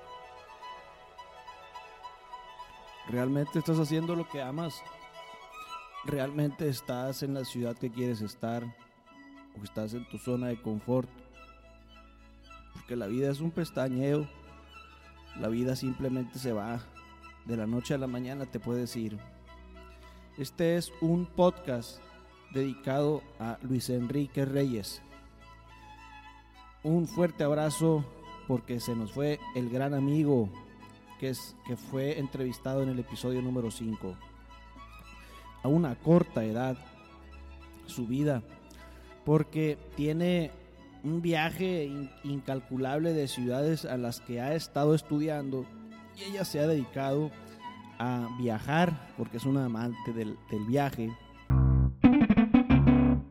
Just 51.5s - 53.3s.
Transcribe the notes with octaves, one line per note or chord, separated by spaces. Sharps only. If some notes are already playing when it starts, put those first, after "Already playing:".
Already playing: C2 C3
B3 C#4
C4 D4
A3 B3
G#3 A#3
A3 B3
B3 C#4
C#2 C#3 A#3 C4
B3 C#4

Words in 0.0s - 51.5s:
¿Realmente estás haciendo lo que amas? ¿Realmente estás en la ciudad que quieres estar? ¿O estás en tu zona de confort? Porque la vida es un pestañeo. La vida simplemente se va. De la noche a la mañana te puedes ir. Este es un podcast dedicado a Luis Enrique Reyes. Un fuerte abrazo porque se nos fue el gran amigo que, es, que fue entrevistado en el episodio número 5. A una corta edad, su vida, porque tiene un viaje incalculable de ciudades a las que ha estado estudiando y ella se ha dedicado a viajar porque es una amante del, del viaje